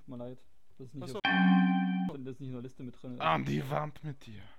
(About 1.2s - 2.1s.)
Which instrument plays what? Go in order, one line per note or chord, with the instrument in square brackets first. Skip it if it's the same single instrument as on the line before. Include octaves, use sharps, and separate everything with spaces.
[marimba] F#3 C4 C#4 [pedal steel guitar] G5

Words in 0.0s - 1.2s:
Tut mir leid. Das ist nicht, so.